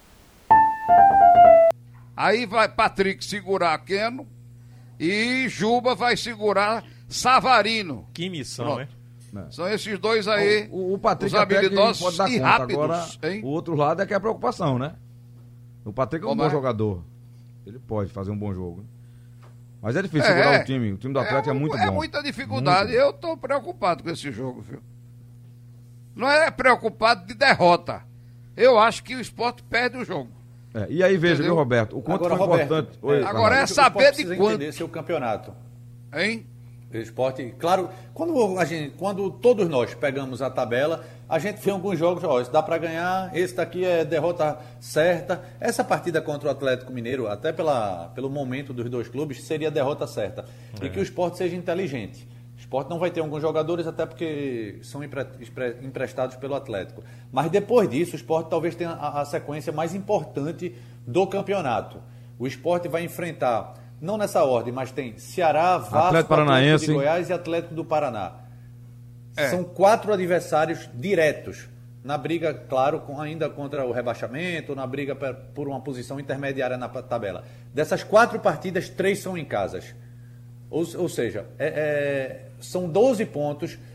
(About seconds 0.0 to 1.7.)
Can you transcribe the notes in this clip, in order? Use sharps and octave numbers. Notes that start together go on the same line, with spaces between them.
A5
F5
G5
G5
F5
F5
E5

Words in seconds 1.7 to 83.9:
Aí vai Patrick segurar Keno e Juba vai segurar Savarino. Que missão, Pronto. hein? São esses dois aí, O, o Patrick os habilidosos pode dar e rápidos. Agora, hein? o outro lado é que é a preocupação, né? O Patrick é um Como bom é? jogador. Ele pode fazer um bom jogo. Mas é difícil segurar o time. O time do Atlético é, um- muito é bom. muita dificuldade. Muito. Eu tô preocupado com esse jogo, viu? Não é preocupado de derrota. Eu acho que o esporte perde o jogo. É, e aí veja, Entendeu? viu, Roberto? O quanto Agora, foi Roberto, importante. é, Oi, agora Fernando. é O saber de quanto. seu campeonato. Hein? O esporte, claro, quando a gente, quando todos nós pegamos a tabela, a gente vê alguns jogos, ó, esse dá para ganhar, esse daqui é derrota certa. Essa partida contra o Atlético Mineiro, até pela, pelo momento dos dois clubes, seria derrota certa. E que o esporte seja inteligente. O esporte não vai ter alguns jogadores, até porque são emprestados pelo Atlético. Mas depois disso, o esporte talvez tenha a, a sequência mais importante do campeonato. O esporte vai enfrentar, não nessa ordem, mas tem Ceará, Vasco, Atlético Paranaense. de Goiás e Atlético do Paraná. É. São quatro adversários diretos. Na briga, claro, com- ainda contra o rebaixamento, na briga per- por uma posição intermediária na tabela. Dessas quatro partidas, três são em casas. Ou, ou seja, é- é- são 12 pontos